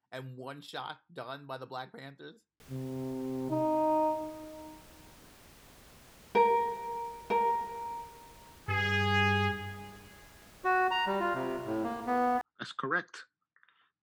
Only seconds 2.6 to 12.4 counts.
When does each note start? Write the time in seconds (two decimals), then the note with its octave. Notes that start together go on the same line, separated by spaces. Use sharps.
2.71 C3
3.50 D#4
6.35 A#4
7.30 A#4
8.68 G2 G#4
10.64 F#4
10.91 A#5
11.06 G3
11.20 F4
11.34 C3
11.65 A2
11.84 A#3
12.07 B3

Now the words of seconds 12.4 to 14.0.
that's correct